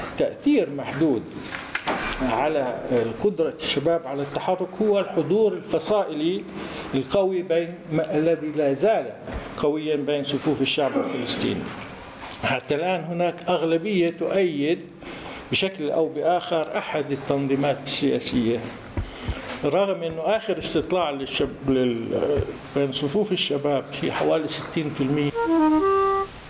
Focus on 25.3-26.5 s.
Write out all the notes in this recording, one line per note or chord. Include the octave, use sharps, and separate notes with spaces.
A#4
E4
D#4
D#4
G4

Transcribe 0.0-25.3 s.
تأثير محدود على قدرة الشباب على التحرك هو الحضور الفصائلي القوي بين الذي لا زال قويا بين صفوف الشعب الفلسطيني. حتى الآن هناك أغلبية تؤيد بشكل أو بآخر أحد التنظيمات السياسية. رغم أنه آخر استطلاع للشب... لل... بين صفوف الشباب في حوالي